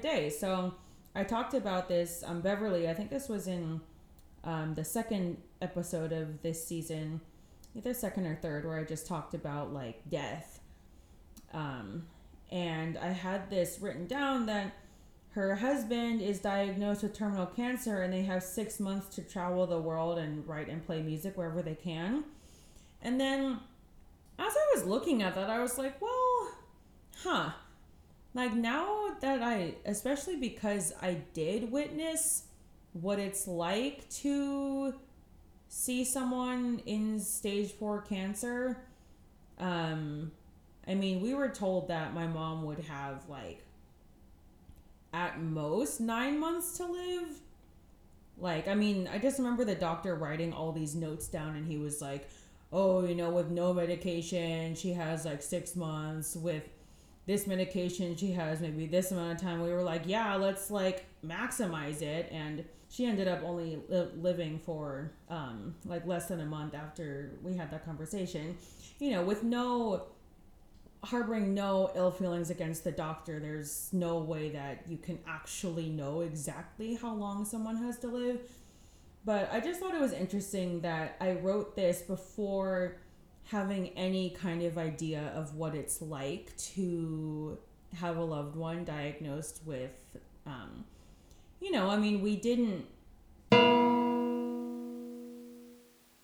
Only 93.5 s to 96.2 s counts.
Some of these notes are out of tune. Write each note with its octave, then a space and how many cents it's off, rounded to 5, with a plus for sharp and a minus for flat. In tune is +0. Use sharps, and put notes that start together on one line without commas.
B3 -40 E4 +20 F5 +0